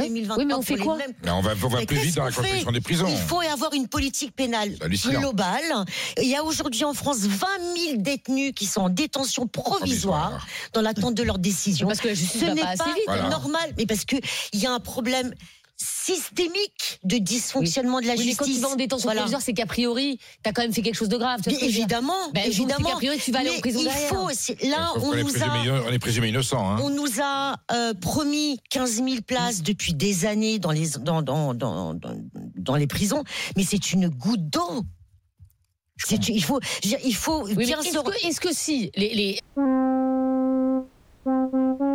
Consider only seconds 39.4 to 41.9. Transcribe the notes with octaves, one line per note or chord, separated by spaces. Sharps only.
C#4
C4
C4
C4
C#4